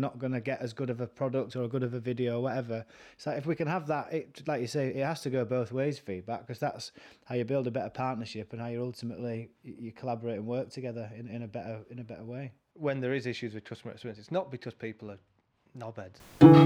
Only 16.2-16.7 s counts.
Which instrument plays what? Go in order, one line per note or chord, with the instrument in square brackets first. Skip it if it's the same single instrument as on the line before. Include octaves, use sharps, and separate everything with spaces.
[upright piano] D3 [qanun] E3